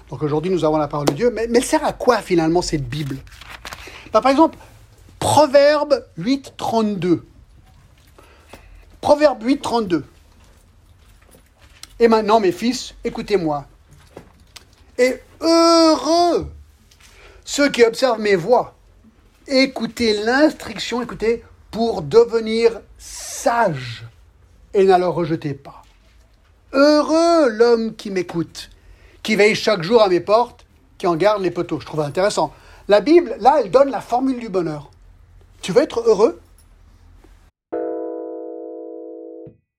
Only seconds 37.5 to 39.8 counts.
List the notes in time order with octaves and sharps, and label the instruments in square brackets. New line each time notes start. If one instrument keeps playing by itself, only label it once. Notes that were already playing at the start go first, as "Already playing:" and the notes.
[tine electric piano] E4 G4 A4 B4 D#5 F5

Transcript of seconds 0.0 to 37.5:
Donc aujourd'hui, nous avons la parole de Dieu. Mais, mais elle sert à quoi finalement cette Bible? Bah, Par exemple, Proverbe 8, 32. Proverbe 8, 32. Et maintenant, mes fils, écoutez-moi. Et heureux ceux qui observent mes voix. Écoutez l'instruction, écoutez, pour devenir sages et ne le rejetez pas. Heureux l'homme qui m'écoute, qui veille chaque jour à mes portes, qui en garde les poteaux. Je trouve intéressant. La Bible, là, elle donne la formule du bonheur. Tu veux être heureux?